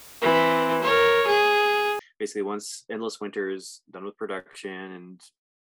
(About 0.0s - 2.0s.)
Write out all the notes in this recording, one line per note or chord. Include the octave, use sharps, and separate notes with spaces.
E3 C4
A#4 C#5
G#4